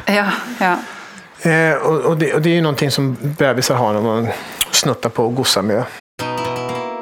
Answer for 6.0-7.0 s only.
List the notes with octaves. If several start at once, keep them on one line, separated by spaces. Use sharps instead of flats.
B2 D#4
E4
B2
E4
A#3
E4